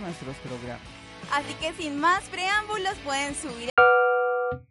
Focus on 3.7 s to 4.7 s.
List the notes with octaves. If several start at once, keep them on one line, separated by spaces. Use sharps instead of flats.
B4 F#5 D6 F6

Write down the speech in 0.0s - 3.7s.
nuestros programas. Así que sin más preámbulos pueden subir